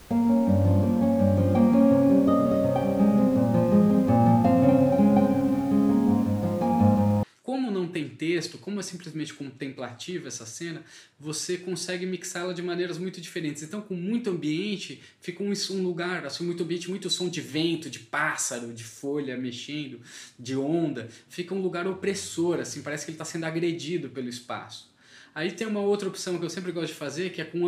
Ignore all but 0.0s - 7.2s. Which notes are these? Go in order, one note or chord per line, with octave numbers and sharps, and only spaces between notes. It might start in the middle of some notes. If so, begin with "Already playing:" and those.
A#3 F5
C#4
G2
F3
A#3
C#4
G2
F3
A#3 G5
C#4
C3
G3
A#3 D#5
C#4
D#5
C3
G5
G3
G#3
C4
A#2
F3
G#3
C4
A#2
F3
C4 F5
C#3
G5
C#3
G5
G#3
C4 G5
C#3
C#3
G#3
A#3
G#2
G#2
F3
A#3 G#5
G#2
G#2